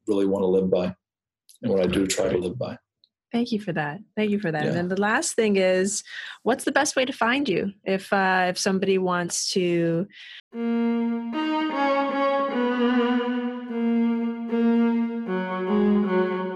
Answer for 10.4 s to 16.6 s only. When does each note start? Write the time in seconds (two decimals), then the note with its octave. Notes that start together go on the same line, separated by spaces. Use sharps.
10.54 A#3
11.34 D#4
11.73 C#4
12.12 C#4
12.52 B3
13.70 A#3
14.50 A#3
15.28 F#3
15.68 G#3
16.06 F#3